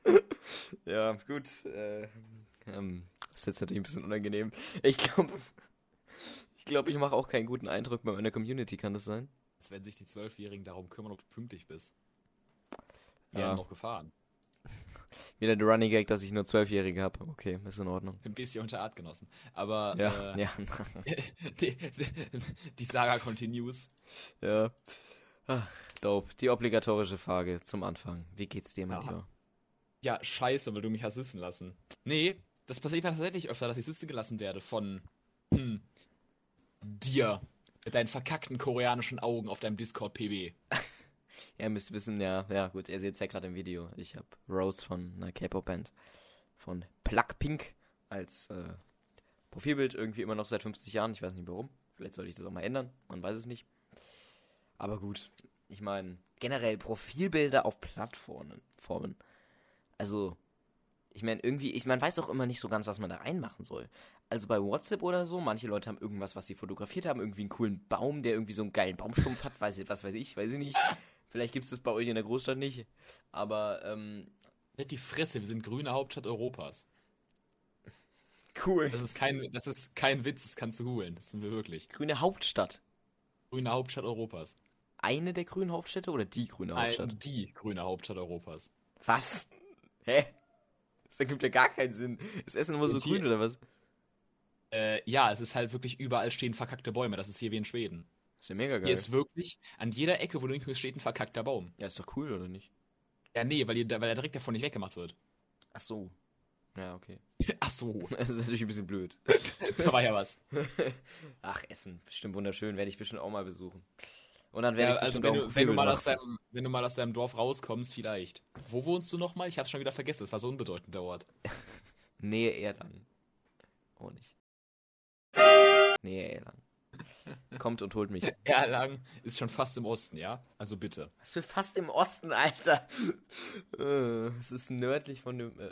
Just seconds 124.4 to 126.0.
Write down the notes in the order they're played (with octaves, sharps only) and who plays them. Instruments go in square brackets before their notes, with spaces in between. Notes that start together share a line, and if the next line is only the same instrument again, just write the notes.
[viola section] G4 F5 [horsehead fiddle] D#5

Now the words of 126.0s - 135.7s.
Nähe Erlangen. Kommt und holt mich. Erlangen ist schon fast im Osten, ja? Also bitte. Was für fast im Osten, Alter. Äh, Es ist nördlich von Nürnberg.